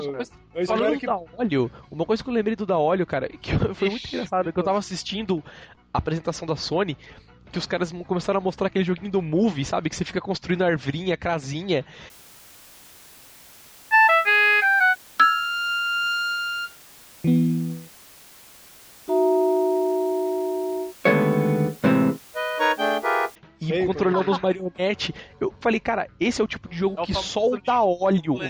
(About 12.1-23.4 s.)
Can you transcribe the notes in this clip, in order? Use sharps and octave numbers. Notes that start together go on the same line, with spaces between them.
A5
E5
G#4
G5
F#5
E6 F6 G#6
E3 B3
D#4 F#4 E5 A#5
D#2 D3 G#3 A3 B3 C#5
A2 C3 E3 G#3 C4
B4 D#5
D#4 A#4 B4 C#5 A#5 C#6
A3 D4 G#4 G5 G6
F4 G4 G#4 A#4 B4 E5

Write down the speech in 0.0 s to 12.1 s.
uma coisa- Eu Falando que da óleo, uma coisa que eu lembrei do da óleo, cara, que foi muito engraçado, que eu tava assistindo a apresentação da Sony, que os caras começaram a mostrar aquele joguinho do Movie, sabe? Que você fica construindo arvrinha, crasinha